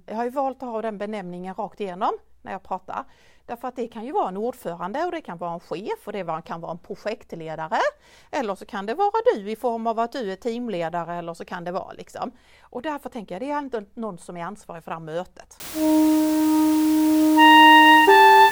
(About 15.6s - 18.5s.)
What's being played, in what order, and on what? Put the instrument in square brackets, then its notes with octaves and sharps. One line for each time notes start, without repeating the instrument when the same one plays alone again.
[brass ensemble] D#4
[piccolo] A#5
[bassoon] G4 [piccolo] A5